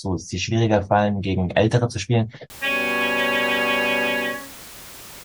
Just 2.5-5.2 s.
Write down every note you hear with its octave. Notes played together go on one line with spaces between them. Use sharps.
B2 G3 C#4 C#5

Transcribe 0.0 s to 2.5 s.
so ist die schwieriger fallen, gegen Ältere zu spielen,